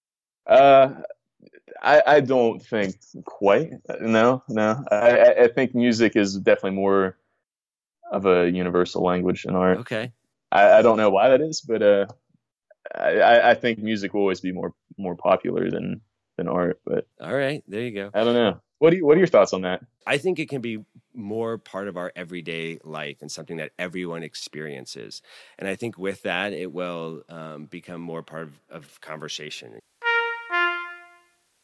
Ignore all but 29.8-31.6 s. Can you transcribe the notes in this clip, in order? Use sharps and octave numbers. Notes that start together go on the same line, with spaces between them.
A#4
F4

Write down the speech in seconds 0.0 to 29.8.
Uh, I, I don't think quite. No, no. I, I think music is definitely more of a universal language in art. Okay. I, I don't know why that is, but uh, I, I think music will always be more more popular than than art. But all right, there you go. I don't know. What do you, what are your thoughts on that? I think it can be more part of our everyday life and something that everyone experiences. And I think with that, it will um, become more part of, of, conversation.